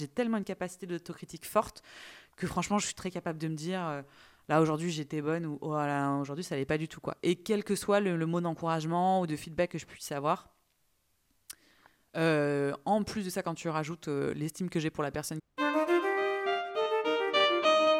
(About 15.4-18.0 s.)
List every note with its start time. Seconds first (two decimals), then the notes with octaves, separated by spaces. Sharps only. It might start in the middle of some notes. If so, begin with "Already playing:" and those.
15.58 D4 C5
15.73 D#4
15.87 F4 C5
16.02 G4
16.17 D#5
16.47 F5
16.75 A4 D#5
16.90 A4
17.05 D#4 A#4
17.19 G4
17.34 G4 D5
17.49 F4
17.63 D#4 D#5
17.78 D#4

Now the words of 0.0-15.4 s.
j'ai tellement une capacité d'autocritique forte que franchement, je suis très capable de me dire euh, là aujourd'hui j'étais bonne ou oh aujourd'hui ça n'allait pas du tout quoi. Et quel que soit le, mot d'encouragement ou de feedback que je puisse avoir, euh, en plus de ça, quand tu rajoutes euh, l'estime que j'ai pour la personne